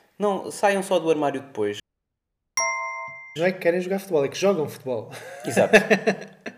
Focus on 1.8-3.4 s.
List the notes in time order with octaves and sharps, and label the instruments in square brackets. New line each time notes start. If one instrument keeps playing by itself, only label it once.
[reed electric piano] E5 A#5 C6 [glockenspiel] C7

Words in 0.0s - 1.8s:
Não, saiam só do armário depois.